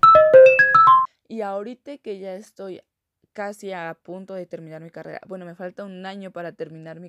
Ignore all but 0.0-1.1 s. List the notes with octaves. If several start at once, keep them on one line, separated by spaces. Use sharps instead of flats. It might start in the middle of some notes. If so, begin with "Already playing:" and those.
E6
D#5
C5
E7
G#6
E6
C6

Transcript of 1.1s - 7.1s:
y ahorita que ya estoy casi a punto de terminar mi carrera, bueno, me falta un año para terminar mi